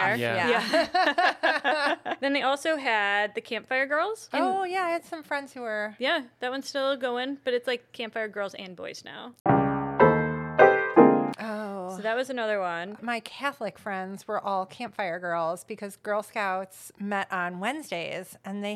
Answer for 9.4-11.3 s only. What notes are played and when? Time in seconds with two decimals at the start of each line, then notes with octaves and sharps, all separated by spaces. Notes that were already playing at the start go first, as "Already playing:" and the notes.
9.46 C#2 G3
10.00 D#2 A4 C5 B5
10.58 G4 A4 B4 C5 D#5
10.96 D3 G#3 A#3 C4 F4 G#4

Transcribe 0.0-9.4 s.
hair. Yeah. then they also had the Campfire Girls. Oh yeah, I had some friends who were. Yeah, that one's still going, but it's like campfire girls and boys now.